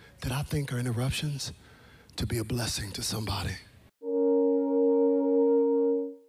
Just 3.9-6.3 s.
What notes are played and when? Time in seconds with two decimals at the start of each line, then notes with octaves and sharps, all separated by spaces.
4.03 C#4 A#4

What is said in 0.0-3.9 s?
that I think are interruptions to be a blessing to somebody